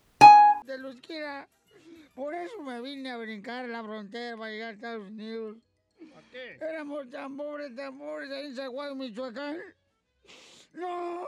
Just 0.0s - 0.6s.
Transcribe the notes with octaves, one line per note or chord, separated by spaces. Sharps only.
G#5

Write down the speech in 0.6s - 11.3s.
te los quiera. Por eso me vine a brincar la frontera para llegar a Estados Unidos. ¿Para qué? Éramos tan pobres, tan pobres ahí en Zaguayo, Michoacán. No,